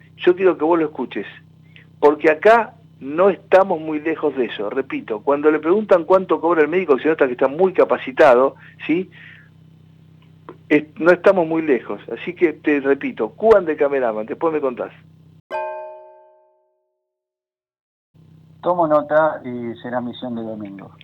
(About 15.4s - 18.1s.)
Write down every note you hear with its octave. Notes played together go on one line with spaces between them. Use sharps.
F#4 C#5 D#5 A5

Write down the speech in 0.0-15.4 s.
yo quiero que vos lo escuches, porque acá no estamos muy lejos de eso, repito, cuando le preguntan cuánto cobra el médico, se nota que está muy capacitado, ¿sí? no estamos muy lejos. Así que te repito, Cuban de Cameraman, después me contás.